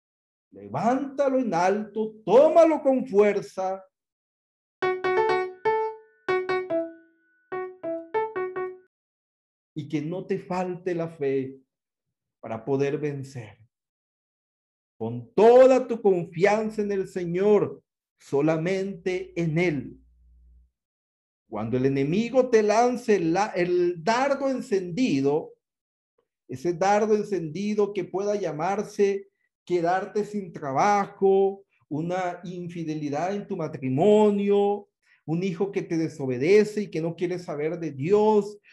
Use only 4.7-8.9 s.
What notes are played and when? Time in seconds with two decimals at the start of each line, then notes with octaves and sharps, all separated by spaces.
4.82 F#4
5.04 F#4
5.17 A4
5.29 F#4
5.65 A4
6.28 F#4
6.49 F#4
6.70 E4
7.52 F#4
7.83 E4
8.14 A4
8.36 F#4
8.56 F#4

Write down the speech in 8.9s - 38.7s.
y que no te falte la fe para poder vencer. Con toda tu confianza en el Señor, solamente en Él. Cuando el enemigo te lance el dardo encendido, ese dardo encendido que pueda llamarse quedarte sin trabajo, una infidelidad en tu matrimonio, un hijo que te desobedece y que no quiere saber de Dios,